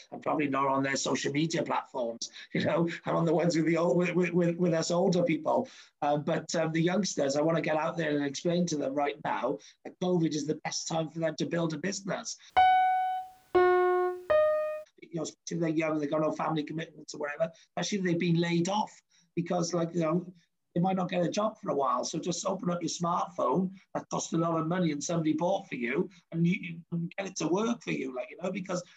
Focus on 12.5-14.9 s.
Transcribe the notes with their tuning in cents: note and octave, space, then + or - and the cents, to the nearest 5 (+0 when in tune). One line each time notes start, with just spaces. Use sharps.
F#5 +10
F#4 -40
D#5 -25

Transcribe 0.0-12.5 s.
I'm probably not on their social media platforms, you know. I'm on the ones with the old, with, with, with us older people. Uh, but um, the youngsters, I want to get out there and explain to them right now that COVID is the best time for them to build a business.